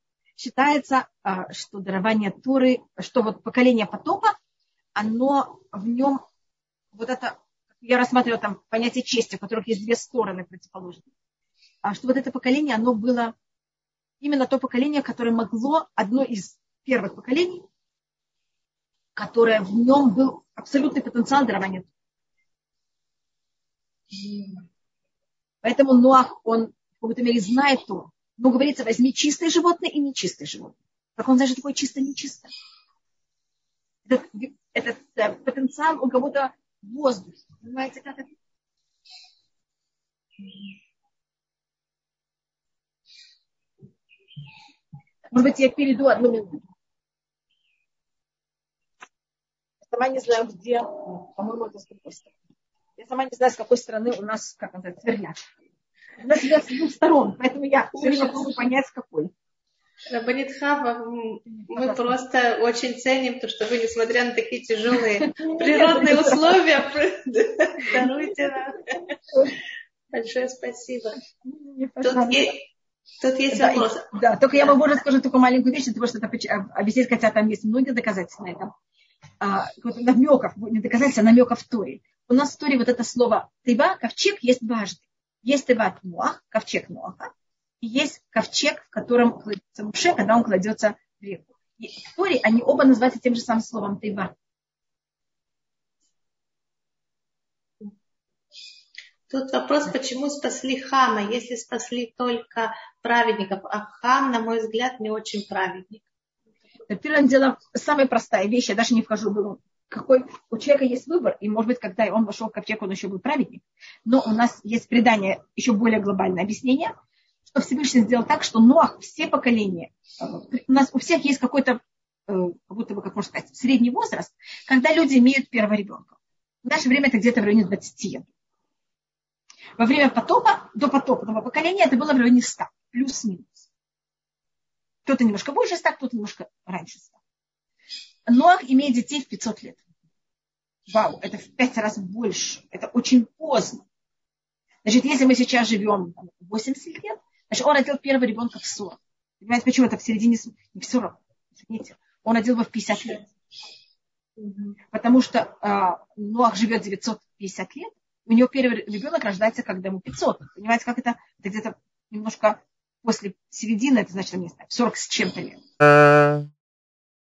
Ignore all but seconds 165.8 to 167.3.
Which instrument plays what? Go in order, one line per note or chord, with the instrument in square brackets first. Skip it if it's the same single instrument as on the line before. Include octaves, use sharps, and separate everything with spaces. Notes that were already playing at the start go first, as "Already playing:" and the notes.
Already playing: [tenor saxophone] D3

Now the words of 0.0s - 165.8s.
Считается, а, что дарование Туры, что вот поколение потопа, оно в нем, вот это, я рассматриваю там понятие чести, у которых есть две стороны противоположные. А что вот это поколение, оно было именно то поколение, которое могло, одно из первых поколений, которое в нем был абсолютный потенциал дарования. Поэтому Ноах, он в какой-то мере знает то. Но говорится, возьми чистое животное и нечистое животное. Как он знает, что такое чисто нечисто? Этот, этот э, потенциал у кого-то в воздухе. Понимаете, как это? Может быть, я перейду одну минуту. Я сама не знаю, где, по-моему, это с другой стороны. Я сама не знаю, с какой стороны у нас, как он называется, верняк. У нас с двух сторон, поэтому я все время могу понять, с какой. Рабанит Хава, мы просто очень ценим то, что вы, несмотря на такие тяжелые природные условия, даруете нам. Большое спасибо. Тут, тут есть да, вопрос. Да, только я могу рассказать только маленькую вещь, потому что это объяснить, хотя там есть многие доказательства на этом. А, намеков, не доказательства, а намеков в Торе. У нас в Торе вот это слово тыва, ковчег, есть дважды. Есть тыва Нуах, ковчег Нуаха, и есть ковчег, в котором кладется Муше, когда он кладется в реку. И в Торе они оба называются тем же самым словом тыва. Тут вопрос, почему спасли Хама, если спасли только праведников, а Хам, на мой взгляд, не очень праведник. Первым делом, самая простая вещь, я даже не вхожу в какой у человека есть выбор, и, может быть, когда он вошел в ковчег, он еще был праведник. Но у нас есть предание, еще более глобальное объяснение, что Всевышний сделал так, что Ноах все поколения, у нас у всех есть какой-то, э, как будто бы, как можно сказать, средний возраст, когда люди имеют первого ребенка. В наше время это где-то в районе 20 лет. Во время потопа, до потопного поколения это было в районе 100, плюс-минус. Кто-то немножко больше 100, кто-то немножко раньше 100. Ноах имеет детей в 500 лет. Вау, это в 5 раз больше. Это очень поздно. Значит, если мы сейчас живем 80 лет, значит, он родил первого ребенка в 40. Понимаете, почему это в середине, не в 40, извините, он родил его в 50 лет. Потому что э, Ноах живет 950 лет, у него первый ребенок рождается, когда ему 500. Понимаете, как это? Это где-то немножко после середины, это значит, не знаю, 40 с чем-то лет.